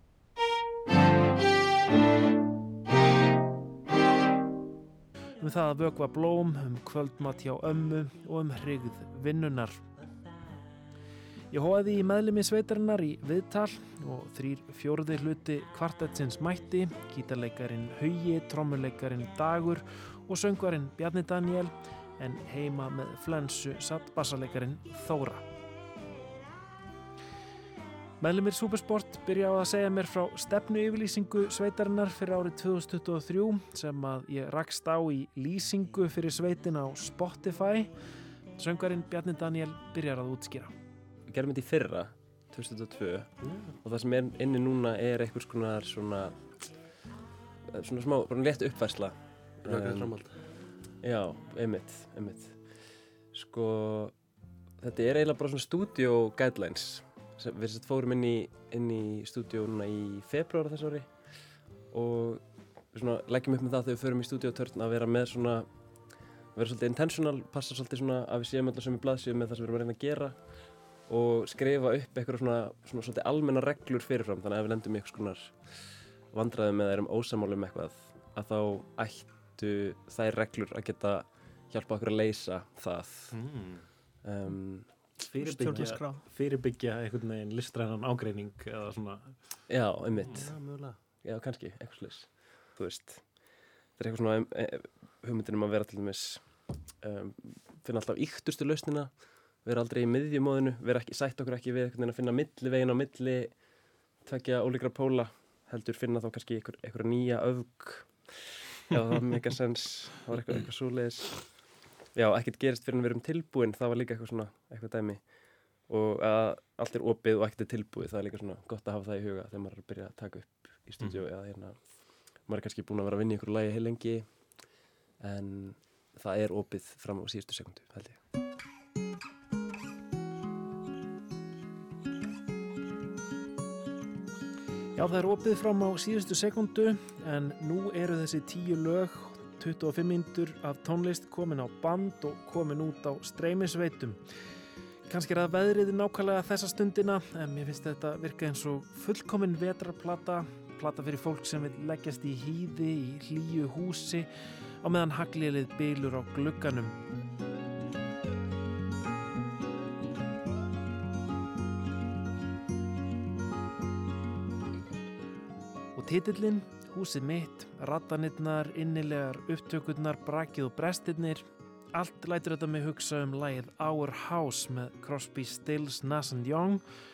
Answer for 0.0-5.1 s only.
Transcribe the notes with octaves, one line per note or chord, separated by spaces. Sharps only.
A#4
G2 D3 F3 C4 A4
G4
A2 A3 D4
C3 F3 A#3 D#4 G4
D#3 G3 C4 G4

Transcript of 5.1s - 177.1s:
um það að vökva blóm, um kvöldmatt hjá ömmu og um hrigð vinnunar. Ég hóaði í meðlemi sveitarinnar í viðtal og þrýr fjóruði hluti kvartetsins mætti, gítarleikarin Hauji, trommuleikarin Dagur og söngvarinn Bjarni Daniel en heima með flensu satt bassaleikarin Þóra. Meðlemið Supersport byrja á að segja mér frá stefnu yfirlýsingu sveitarinnar fyrir árið 2023 sem að ég rakst á í lýsingu fyrir sveitin á Spotify. Söngvarinn Bjarni Daniel byrjar að útskýra Við gerum þetta í fyrra, 2002 og það sem er inni núna er einhvers konar svona svona smá, bara létt uppfærsla. Rökkrið framhald. Já, einmitt, einmitt. Sko, þetta er eiginlega bara svona studio guidelines. Sem við fórum inn í, inn í stúdíu núna í februar þess ári. Og við svona leggjum upp með það þegar við förum í stúdíutörn að vera með svona vera svolítið intentional, passa svolítið svona að við séum alltaf sem í blaðsíu með það sem við erum að reyna að gera og skrifa upp eitthvað svona, svona svolítið almenna reglur fyrirfram. Þannig að ef við lendum í eitthvað skonar vandræðum eða erum ósamáli um eitthvað að þá ættu þær reglur að geta hjálpa okkur að leysa það. Mm. um, fyrirbyggja, fyrirbyggja einhvern veginn listrænan ágreining eða svona Já, einmitt. Já, mögulega. Já, kannski, eitthvað slags Þú veist, þetta er eitthvað svona um, um, hugmyndin um að vera til dæmis um, finna alltaf yktustu lausnina vera aldrei í miðjumóðinu vera ekki, sætt okkur ekki við að finna millivegin á milli tvekja ólíkra póla heldur finna þá kannski einhver, einhver nýja öfg. Já, það var mega sens það var eitthvað, eitthvað svoleiðis. Já, ekkert gerist fyrir að við erum tilbúin það var líka eitthvað svona, eitthvað dæmi. Og að allt er opið og ekkert er tilbúið það er líka svona gott að hafa það í huga þegar maður er að byrja að taka upp í stúdíu eða hérna. Maður er kannski búin að vera að vinna í einhverju lægi heil lengi en það er opið fram á síðustu sekundu held ég Já, það er opið fram á síðustu sekundu en nú eru þessi tíu lög 25 mindur af tónlist komin á band og komin út á streymisveitum. Kanski er það veðrið nákvæmlega þessa stundina en mér finnst þetta virka eins og fullkomin vetrarplata, plata fyrir fólk sem vil leggjast í hýði í hlýju húsi á meðan haglilið bylur á glugganum. Og titillinn, húsið mitt, rattanirnar, innilegar, upptökurnar, brakið og brestirnir, allt lætur þetta mig hugsa um lægið Our House með Crosby, Stills, Nass and Young,